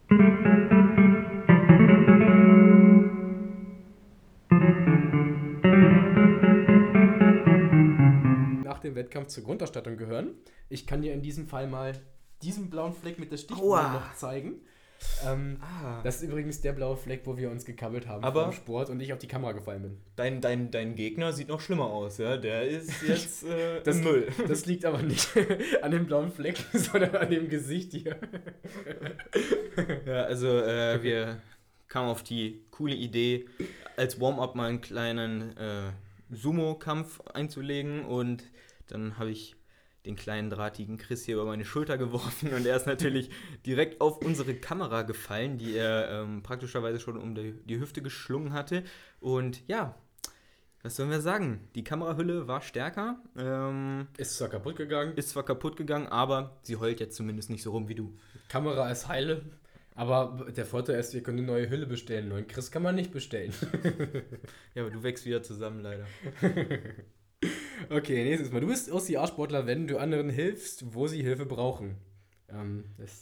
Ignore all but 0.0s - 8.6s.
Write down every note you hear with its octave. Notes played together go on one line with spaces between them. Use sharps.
G#3
G3 A3
F#3 G#3
G3 A3
G3 A3
F3 G3
E3 F#3
A3
F#3 G#3
F#3 G#3
A3
F#3 G#3
F3
E3 F#3
D3 E3
D3
F#3
G3
E3 F#3
F3 G3
F#3 G#3
F#3 G#3
F#3 G#3
G3 A3
F#3 G#3
E3 F#3
D#3
C#3
C3